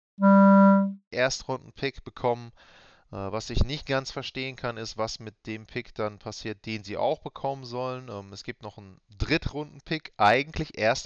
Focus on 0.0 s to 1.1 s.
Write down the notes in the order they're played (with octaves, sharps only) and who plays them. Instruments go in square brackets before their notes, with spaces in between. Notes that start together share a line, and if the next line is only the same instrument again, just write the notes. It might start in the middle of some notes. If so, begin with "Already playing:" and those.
[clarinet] G3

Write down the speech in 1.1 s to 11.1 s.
Erstrunden-Pick bekommen. Äh, was ich nicht ganz verstehen kann, ist, was mit dem Pick dann passiert, den sie auch bekommen sollen. Ähm, es gibt noch einen Drittrunden-Pick, eigentlich erst